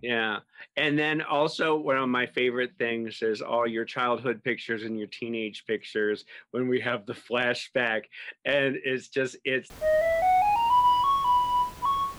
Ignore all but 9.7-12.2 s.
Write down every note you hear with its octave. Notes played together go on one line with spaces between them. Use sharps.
D#5
E5
F#5
G#5
A#5
B5
B5
C#6
B5
B5
C#6